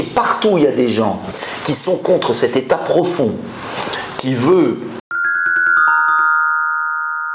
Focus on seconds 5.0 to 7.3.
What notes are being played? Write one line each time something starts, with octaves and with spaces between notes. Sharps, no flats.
F6
F#6
G#6
F#6
F#6
F#6
F6
D#6
A#5
A#5
D#6
F6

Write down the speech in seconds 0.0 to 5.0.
Et partout, il y a des gens qui sont contre cet état profond, qui veut